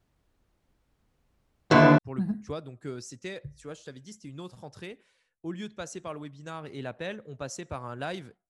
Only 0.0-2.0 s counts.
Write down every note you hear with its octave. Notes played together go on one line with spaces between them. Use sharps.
D#2 D3 F3 B3 E4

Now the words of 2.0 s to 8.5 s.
pour le coup. Mhm. Tu vois, donc euh, c'était, tu vois, je t'avais dit, c'était une autre entrée. Au lieu de passer par le webinar et l'appel, on passait par un live.